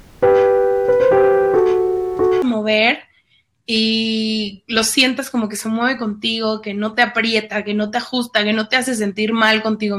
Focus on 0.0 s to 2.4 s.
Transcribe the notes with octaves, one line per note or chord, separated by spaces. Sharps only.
G4 B4
B4
C5
G4 B4
F#4 A4
F#4 A4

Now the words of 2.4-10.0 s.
mover y lo sientas como que se mueve contigo, que no te aprieta, que no te ajusta, que no te hace sentir mal contigo